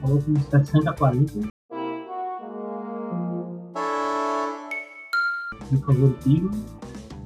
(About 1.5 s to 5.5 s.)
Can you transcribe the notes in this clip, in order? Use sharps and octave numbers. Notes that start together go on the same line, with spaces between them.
C3 A#3 E4
F#4
G#3 A#3
F3
D4 E4 A4 C#5 E5 G#5
C#7
F6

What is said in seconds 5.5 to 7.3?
de favoritismo.